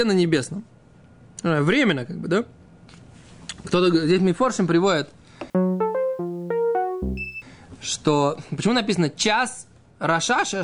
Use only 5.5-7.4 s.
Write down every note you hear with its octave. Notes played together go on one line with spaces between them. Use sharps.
F#3
A4
C5
F3
A#4
F#4
C2
E7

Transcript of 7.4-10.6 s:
что... Почему написано «час Рашаша